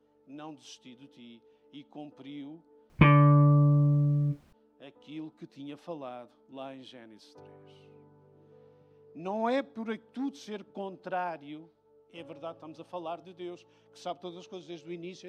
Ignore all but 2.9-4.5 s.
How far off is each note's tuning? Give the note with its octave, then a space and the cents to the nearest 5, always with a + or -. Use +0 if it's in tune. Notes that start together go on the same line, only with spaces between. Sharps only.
D3 -20